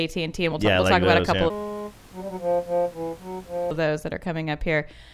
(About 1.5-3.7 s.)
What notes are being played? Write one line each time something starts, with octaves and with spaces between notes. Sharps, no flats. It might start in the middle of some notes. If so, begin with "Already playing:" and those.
Already playing: G#3
F#3
G3
F#3
F3
F3
E3
F#3
F3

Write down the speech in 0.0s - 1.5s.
AT and T, and we'll talk, Yeah, we'll like talk about a couple yeah.